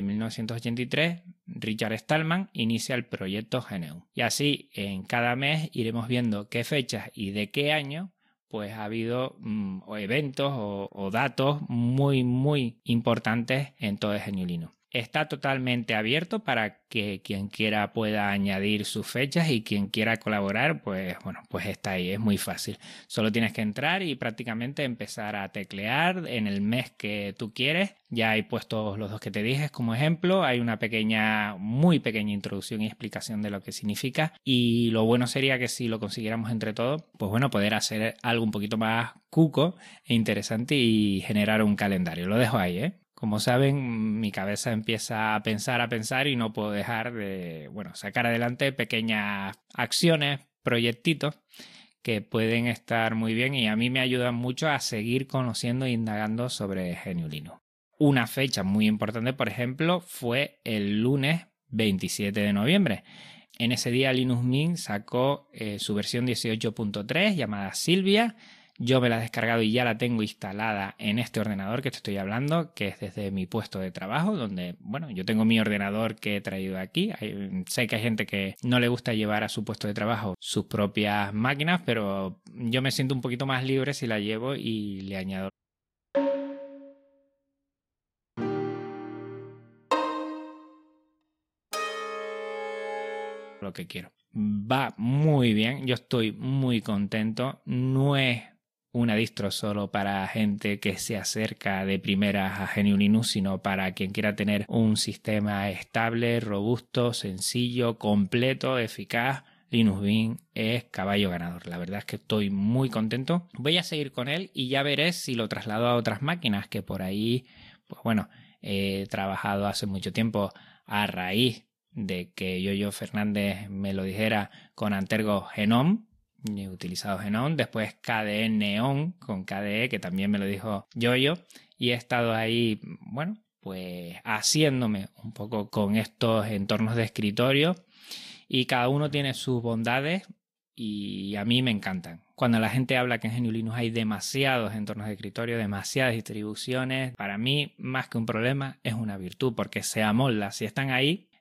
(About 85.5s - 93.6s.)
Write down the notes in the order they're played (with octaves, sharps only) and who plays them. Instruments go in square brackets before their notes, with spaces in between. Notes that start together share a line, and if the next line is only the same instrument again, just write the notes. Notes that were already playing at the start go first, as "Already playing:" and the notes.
[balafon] C#4 C#5
[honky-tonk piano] A#2 D#3 G3 G4
[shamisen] D#4 C5
[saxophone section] G#3 C#4 A4 [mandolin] D#5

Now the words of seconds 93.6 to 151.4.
lo que quiero. Va muy bien, yo estoy muy contento. No es una distro solo para gente que se acerca de primeras a GNU Linux, sino para quien quiera tener un sistema estable, robusto, sencillo, completo, eficaz. Linux Mint es caballo ganador. La verdad es que estoy muy contento. Voy a seguir con él y ya veré si lo traslado a otras máquinas que por ahí, pues bueno, he trabajado hace mucho tiempo a raíz de que Yoyo Fernández me lo dijera con Antergo Genome, he utilizado Genon, después KDE Neon con KDE, que también me lo dijo Yoyo, y he estado ahí, bueno, pues haciéndome un poco con estos entornos de escritorio y cada uno tiene sus bondades y a mí me encantan. Cuando la gente habla que en GNU Linux hay demasiados entornos de escritorio, demasiadas distribuciones, para mí más que un problema es una virtud porque se amolda. Si están ahí